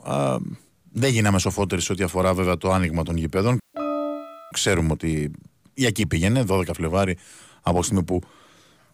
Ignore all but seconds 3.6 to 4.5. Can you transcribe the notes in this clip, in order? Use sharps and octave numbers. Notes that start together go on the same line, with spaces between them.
D4 E5 D#6